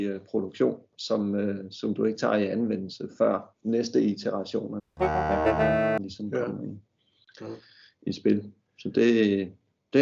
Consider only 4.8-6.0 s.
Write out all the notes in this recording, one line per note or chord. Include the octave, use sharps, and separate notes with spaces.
D#2 F#3
F#3
G2 D#3 G3
A2 A3
A2 D#3 A3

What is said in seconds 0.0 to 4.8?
øh, produktion, som, øh, som du ikke tager i anvendelse, før næste iterationer